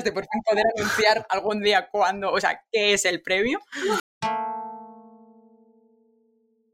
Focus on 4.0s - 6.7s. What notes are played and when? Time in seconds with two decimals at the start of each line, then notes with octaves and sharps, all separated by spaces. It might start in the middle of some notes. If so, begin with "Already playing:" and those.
4.22 A3 A#3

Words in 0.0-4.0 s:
de por fin poder anunciar algún día cuándo, o sea, qué es el premio.